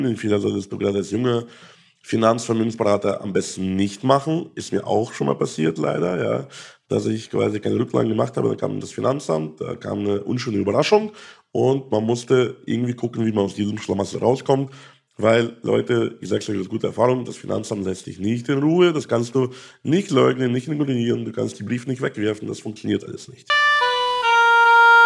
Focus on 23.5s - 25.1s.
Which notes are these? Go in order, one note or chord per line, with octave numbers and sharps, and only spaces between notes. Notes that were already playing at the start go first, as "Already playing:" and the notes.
Already playing: D5
B4
A#4
A#4